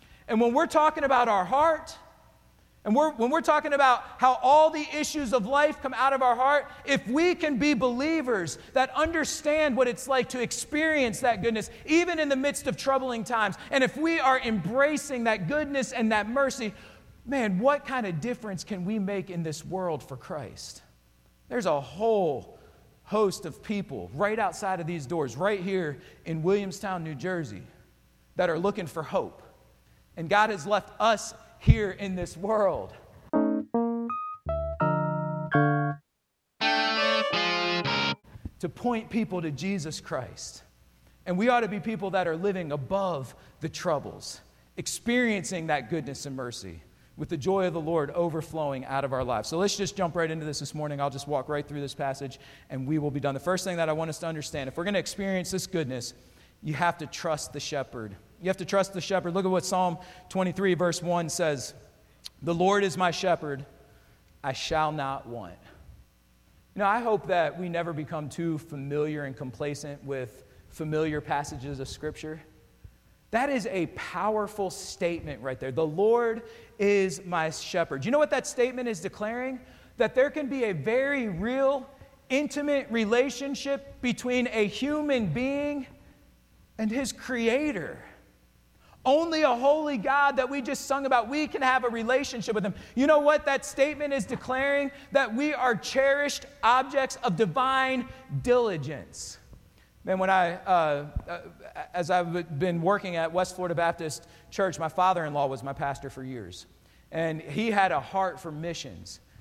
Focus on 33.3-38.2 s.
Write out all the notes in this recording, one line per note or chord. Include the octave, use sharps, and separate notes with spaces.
A3 C#4 D#4
A#3
D#6
D2 E5
D3 F3 D#5 A#5 E6 F6
D3 F5 C#6 F6 G6 G#6
A3 D4 G5
C#5 D5
F3 G#3 F4
C#2 A#4